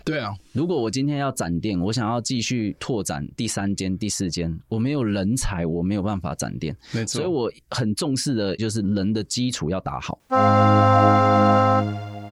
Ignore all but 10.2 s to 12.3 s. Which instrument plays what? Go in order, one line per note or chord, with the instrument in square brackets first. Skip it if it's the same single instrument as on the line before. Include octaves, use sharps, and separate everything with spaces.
[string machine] G#2 F5 [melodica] C4